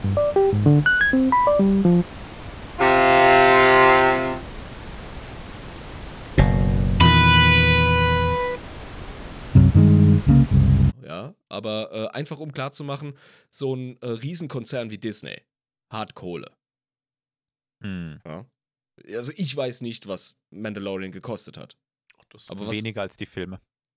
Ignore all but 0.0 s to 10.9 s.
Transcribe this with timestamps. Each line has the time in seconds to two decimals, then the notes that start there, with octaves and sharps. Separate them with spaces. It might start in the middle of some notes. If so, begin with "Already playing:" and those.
0.04 G2
0.17 D5
0.36 G4
0.53 G#2
0.66 D3
0.86 F#6
1.01 G#6
1.13 C4
1.32 B5
1.47 D5
1.59 G3
1.85 F3
2.80 C3 F4
6.38 F#1 B2
7.01 E2 A#2 D#3 B4
9.55 C2 F#2 C3
9.75 G2 D#3 G3 G#3
10.27 C2 C#3 A#3
10.51 F#1 C2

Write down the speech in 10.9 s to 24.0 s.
Ja, aber äh, einfach um klarzumachen, so ein äh, Riesenkonzern wie Disney hat Kohle. Hm. Ja? Also ich weiß nicht, was Mandalorian gekostet hat. Ach, das Aber Weniger als die Filme.